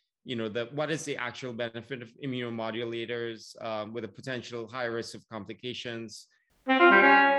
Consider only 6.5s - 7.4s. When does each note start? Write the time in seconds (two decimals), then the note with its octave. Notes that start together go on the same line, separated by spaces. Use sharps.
6.69 C4
6.80 F4
6.91 G3
7.02 C#4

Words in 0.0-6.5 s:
you know, the, what is the actual benefit of immunomodulators um, with a potential high risk of complications?